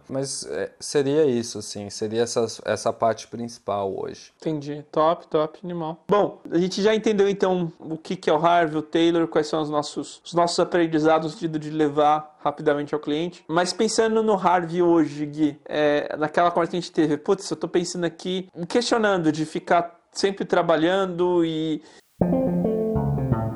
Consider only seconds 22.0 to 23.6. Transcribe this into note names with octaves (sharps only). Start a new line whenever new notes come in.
F3
C4
F3
A3
C#2
C3
A2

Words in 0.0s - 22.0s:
Mas é, seria isso, assim, seria essa, essa parte principal hoje. Entendi. Top, top, animal. Bom, a gente já entendeu então o que, que é o Harvey, o Taylor, quais são os nossos, os nossos aprendizados de, de levar rapidamente ao cliente. Mas pensando no Harvey hoje, Gui, é, naquela conversa que a gente teve, putz, eu tô pensando aqui, questionando de ficar sempre trabalhando e,